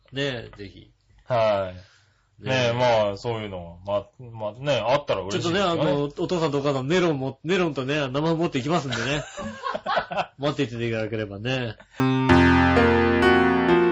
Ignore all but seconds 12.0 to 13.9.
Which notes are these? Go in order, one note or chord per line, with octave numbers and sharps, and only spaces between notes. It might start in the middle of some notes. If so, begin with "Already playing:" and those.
Already playing: C3
F2
A#3
F#4
F3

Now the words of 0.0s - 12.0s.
ねえ、ぜひ。はい。ねえ、まあ、そういうの、まあ、まあね、あったらちょっとね、嬉しいですよあの、お父さんとお母さんメロンも、メロンとね、生持っていきますんでね。待っていていただければね。